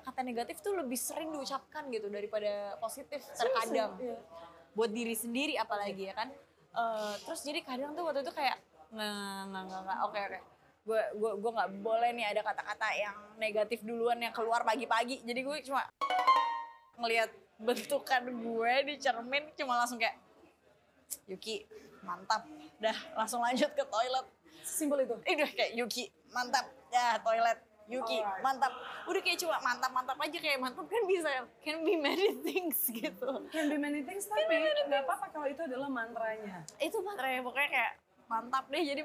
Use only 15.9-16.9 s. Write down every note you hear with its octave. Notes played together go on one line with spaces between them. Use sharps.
C#6
F#5
B5
C6
A#5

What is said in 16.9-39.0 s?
ngelihat bentukan gue di cermin cuma langsung kayak Yuki mantap. Dah langsung lanjut ke toilet. Simpel itu. Udah kayak Yuki mantap. Dah toilet Yuki Alright. mantap. Udah kayak cuma mantap mantap aja kayak mantap kan bisa. Can be many things gitu. Can be many things tapi nggak apa-apa kalau itu adalah mantranya. itu mantra pokoknya kayak mantap deh. Jadi